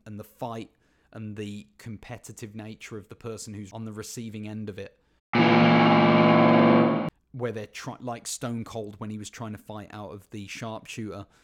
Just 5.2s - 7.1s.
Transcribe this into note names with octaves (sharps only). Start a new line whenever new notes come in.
A#2 E3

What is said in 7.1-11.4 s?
where they're like Stone Cold when he was trying to fight out of the sharpshooter